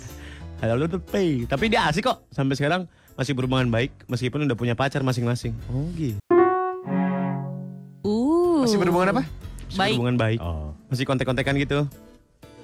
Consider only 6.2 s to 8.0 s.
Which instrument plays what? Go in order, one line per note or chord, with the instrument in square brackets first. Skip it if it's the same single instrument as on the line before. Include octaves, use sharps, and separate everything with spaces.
[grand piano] F4
F#4
[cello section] C#3 F#3